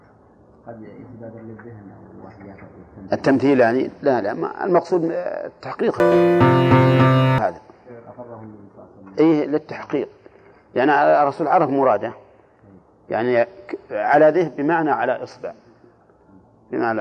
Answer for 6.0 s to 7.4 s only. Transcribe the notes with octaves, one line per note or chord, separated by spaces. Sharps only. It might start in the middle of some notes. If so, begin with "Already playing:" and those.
Already playing: F3 B4 D5
F3
C3
C3
C3